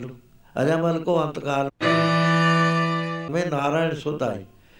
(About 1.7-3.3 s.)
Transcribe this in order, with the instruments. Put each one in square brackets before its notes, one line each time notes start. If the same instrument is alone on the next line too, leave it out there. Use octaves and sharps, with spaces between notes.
[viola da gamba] E3 D5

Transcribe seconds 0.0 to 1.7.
ਨੂੰ। ਅਜਮਲ ਕੋ ਅੰਤਕਾਲ